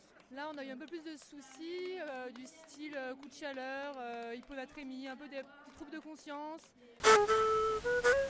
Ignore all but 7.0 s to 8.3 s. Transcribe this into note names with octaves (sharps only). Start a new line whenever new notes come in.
A4
G#4
A4
B4
B4
C#5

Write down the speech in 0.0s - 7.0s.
Là, on a eu un peu plus de soucis, euh, du style euh, coup de chaleur, euh, hyponatrémie, un peu des troubles de conscience,